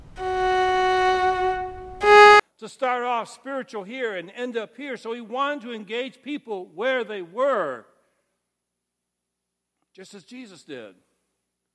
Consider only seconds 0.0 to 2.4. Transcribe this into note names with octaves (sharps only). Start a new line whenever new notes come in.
F#4
G#4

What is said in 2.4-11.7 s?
to start off spiritual here and end up here, so he wanted to engage people where they were, just as Jesus did.